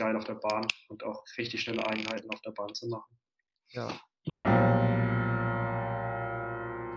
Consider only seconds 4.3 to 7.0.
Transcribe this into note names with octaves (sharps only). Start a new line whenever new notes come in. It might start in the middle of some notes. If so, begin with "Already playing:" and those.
B1 A#2 F3 G3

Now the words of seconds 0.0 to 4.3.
geil auf der Bahn und auch richtig schnelle Einheiten auf der Bahn zu machen. Ja,